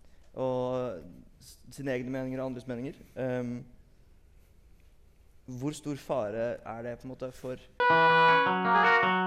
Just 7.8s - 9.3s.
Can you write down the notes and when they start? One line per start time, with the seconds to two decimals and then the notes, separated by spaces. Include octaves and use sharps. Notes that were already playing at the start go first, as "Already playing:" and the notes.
Already playing: B4
7.90 E3
8.10 E3
8.28 C#4
8.46 F#3
8.65 A#3
8.75 G#4
8.84 F#4 A#4
9.03 F#3